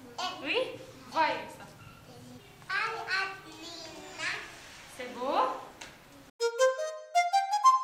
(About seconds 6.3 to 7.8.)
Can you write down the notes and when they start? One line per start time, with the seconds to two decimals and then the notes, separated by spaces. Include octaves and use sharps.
6.40 A#4
6.58 C5
6.78 D#5
7.15 F5
7.33 G5
7.51 G#5
7.64 C6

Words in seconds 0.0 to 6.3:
Oui Voyez ça. C'est beau